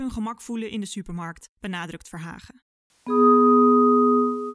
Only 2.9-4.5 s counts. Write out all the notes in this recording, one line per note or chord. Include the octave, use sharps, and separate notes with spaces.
B3 G#4 D#6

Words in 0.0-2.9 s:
hun gemak voelen in de supermarkt, benadrukt Verhagen.